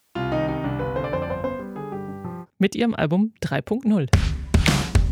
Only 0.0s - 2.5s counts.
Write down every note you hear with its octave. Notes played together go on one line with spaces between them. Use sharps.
C2 F4
D#3 D#4
C3 D#4
C2 D4
G1 B4
D3 C5
D5
F2 C5
D5
G1 C5
B3 C5
G3
D3 G#4
G2 G4
G2
F3